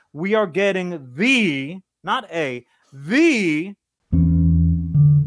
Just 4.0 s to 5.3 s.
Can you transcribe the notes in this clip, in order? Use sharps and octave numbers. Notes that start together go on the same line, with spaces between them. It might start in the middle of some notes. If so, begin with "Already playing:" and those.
E2 E3 C4 C#4
D3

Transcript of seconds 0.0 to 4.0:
We are getting the not a the